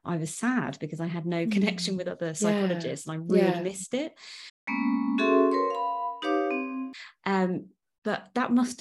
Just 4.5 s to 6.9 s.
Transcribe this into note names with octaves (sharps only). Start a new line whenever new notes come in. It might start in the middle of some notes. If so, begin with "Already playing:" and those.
G#3 A#3 B3 C#4
C#4 F#4 G#4 A4 E5 C6
A#4 B4 C#5 C6
F5 B5
D#4 G4 B4 C#5 F5 D6
C4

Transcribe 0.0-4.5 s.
i was sad because i had no connection mm. with other psychologists yeah. and i really yeah. missed it